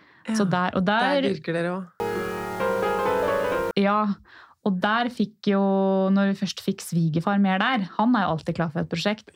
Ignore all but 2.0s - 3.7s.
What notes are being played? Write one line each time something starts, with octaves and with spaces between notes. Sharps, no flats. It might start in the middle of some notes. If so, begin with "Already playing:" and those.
Already playing: A2 F#3 G#4 A#4
F#3
G3 A#4 C5
G#4 A#4
C5
F#2 A4 B4
D5
B4 C#5
B4
F3 A#4 C5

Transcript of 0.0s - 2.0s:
Ja, Så der, og der der, dyrker dere òg.